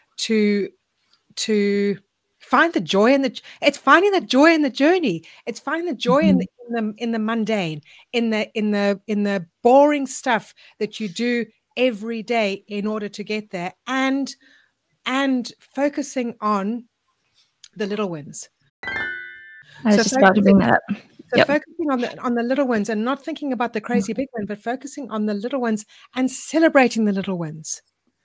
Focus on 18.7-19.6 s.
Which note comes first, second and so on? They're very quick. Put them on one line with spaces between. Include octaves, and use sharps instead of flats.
B6 G6 C7 A6 F#6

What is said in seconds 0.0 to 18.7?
to to find the joy in the it's finding the joy in the journey. It's finding the joy mm-hmm. in, the, in the in the mundane in the in the in the boring stuff that you do every day in order to get there and and focusing on the little wins.